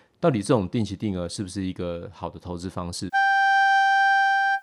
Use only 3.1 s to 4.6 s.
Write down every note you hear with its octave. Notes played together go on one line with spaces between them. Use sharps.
G5